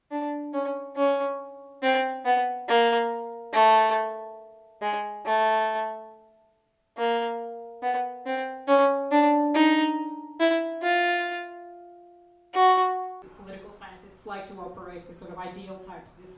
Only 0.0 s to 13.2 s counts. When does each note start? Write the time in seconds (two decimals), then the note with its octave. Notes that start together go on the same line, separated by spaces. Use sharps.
0.11 D4
0.53 C#4
0.96 C#4
1.83 C4
2.25 B3
2.68 A#3
3.53 A3
4.82 G#3
5.26 A3
6.97 A#3
7.83 B3
8.26 C4
8.68 C#4
9.11 D4
9.54 D#4
10.40 E4
10.82 F4
12.54 F#4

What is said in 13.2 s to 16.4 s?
political scientists like to operate with sort of ideal types. This